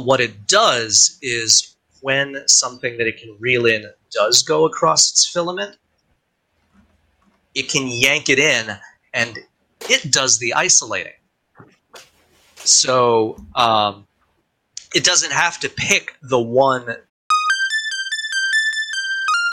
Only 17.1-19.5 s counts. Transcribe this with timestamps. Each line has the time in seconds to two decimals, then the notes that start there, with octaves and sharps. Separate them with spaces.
17.30 D#6
17.50 G6
17.70 A6
17.91 G6
18.12 A6
18.32 G6
18.53 A6
18.73 A6
18.93 G6
19.28 D#6
19.34 F6